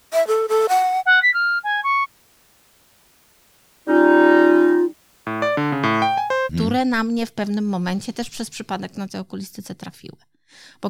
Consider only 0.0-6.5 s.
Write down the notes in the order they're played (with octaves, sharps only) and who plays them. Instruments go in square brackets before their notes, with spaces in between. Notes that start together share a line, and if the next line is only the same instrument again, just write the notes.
[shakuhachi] E5
A4
A4
F#5
[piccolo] F#5
B6
F6
G#5
C#6
[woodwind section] G3 C#4 D#4 [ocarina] F4
[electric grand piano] A2
D5
D3
C#3
A2
G5
G#5
C5